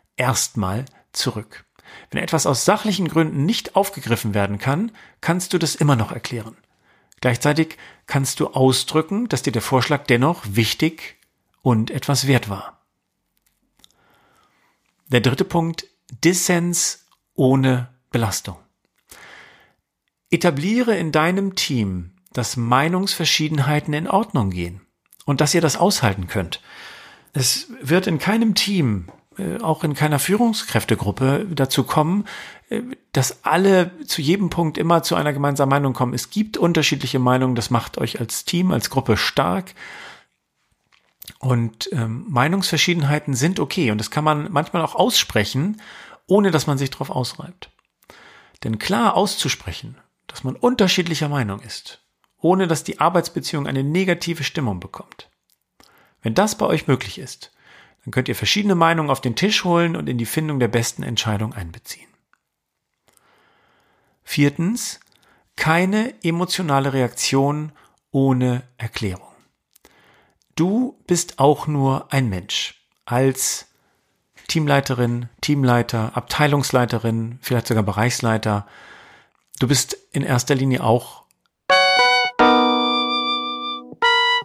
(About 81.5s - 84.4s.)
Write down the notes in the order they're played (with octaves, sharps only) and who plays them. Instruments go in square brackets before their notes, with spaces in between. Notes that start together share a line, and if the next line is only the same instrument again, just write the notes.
[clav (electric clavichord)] C#5 [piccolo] F#5
[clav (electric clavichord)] B4
[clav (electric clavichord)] B3 D#4 A#4 [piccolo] D6
[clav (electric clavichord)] A#4 [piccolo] B5